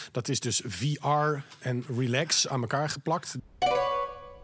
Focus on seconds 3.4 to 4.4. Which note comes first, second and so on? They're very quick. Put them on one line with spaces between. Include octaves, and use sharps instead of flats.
F#5 D5 B4 C#5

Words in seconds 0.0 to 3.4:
Dat is dus VR en Relax aan elkaar geplakt.